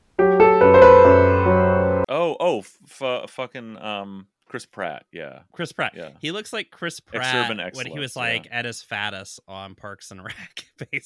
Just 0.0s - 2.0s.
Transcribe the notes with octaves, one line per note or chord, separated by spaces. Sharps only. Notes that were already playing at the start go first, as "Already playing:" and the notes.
F#3 G4
A4
F#2 B4
C5
B4
F#2
F#3